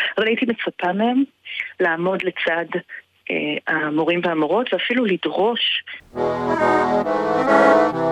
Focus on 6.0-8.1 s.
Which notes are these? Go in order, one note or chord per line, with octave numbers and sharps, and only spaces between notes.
E2 B2 G#3
E4
E2 B2 G#3 D#4
G#2 E3 A3
C4
G#2 E3 A3 C#4
C3 E3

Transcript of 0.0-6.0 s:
אבל הייתי מצפה מהם לעמוד לצד המורים והמורות, ואפילו לדרוש